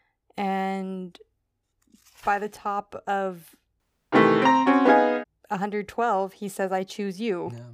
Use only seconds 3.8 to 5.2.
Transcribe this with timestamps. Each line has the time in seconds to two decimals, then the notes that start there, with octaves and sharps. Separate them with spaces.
4.12 C3 D#3 E3 A3
4.42 C4 A#5
4.66 C4 C#4 F#4
4.85 B3 D#4 G#4 F5 G#5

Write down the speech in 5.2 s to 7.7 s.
112, he says, "I choose you." Yeah.